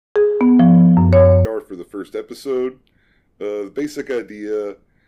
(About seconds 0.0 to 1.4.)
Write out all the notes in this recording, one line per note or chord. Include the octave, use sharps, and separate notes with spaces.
G#4
B3
F3
F#2
C#5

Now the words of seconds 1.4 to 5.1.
are for the first episode. Uh, the basic idea